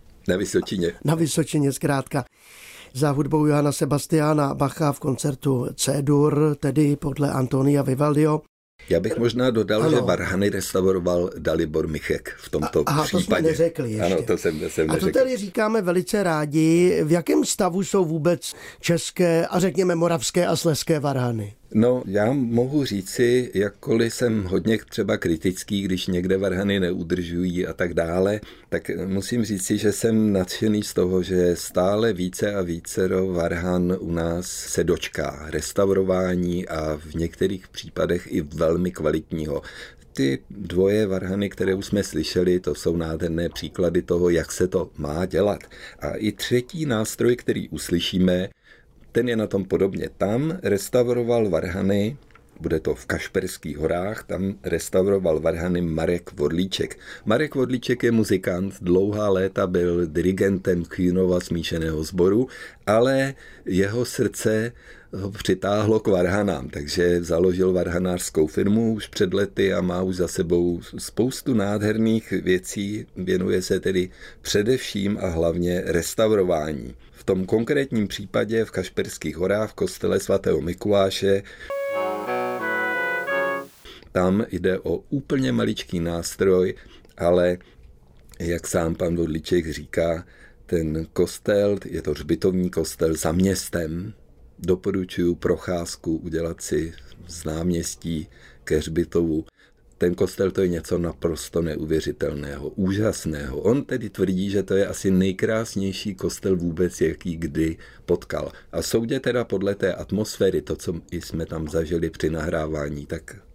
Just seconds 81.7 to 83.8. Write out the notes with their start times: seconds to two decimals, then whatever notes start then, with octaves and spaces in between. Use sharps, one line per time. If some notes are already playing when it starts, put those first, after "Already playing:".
Already playing: C#5
81.91 G#2 F#3
82.25 B2 F#3 C#5
82.59 A2 F#3 B4
82.94 F#2 C#3 F3
83.27 F#2 C#3 F3 C#5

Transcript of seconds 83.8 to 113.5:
tam jde o úplně maličký nástroj, ale jak sám pan Vodliček říká, ten kostel, je to hřbitovní kostel za městem, doporučuji procházku udělat si z náměstí ke hřbitovu. Ten kostel to je něco naprosto neuvěřitelného, úžasného. On tedy tvrdí, že to je asi nejkrásnější kostel vůbec, jaký kdy potkal. A soudě teda podle té atmosféry, to, co jsme tam zažili při nahrávání, tak